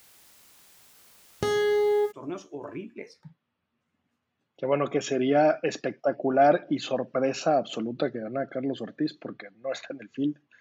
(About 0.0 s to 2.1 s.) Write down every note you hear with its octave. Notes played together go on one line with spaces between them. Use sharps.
G#4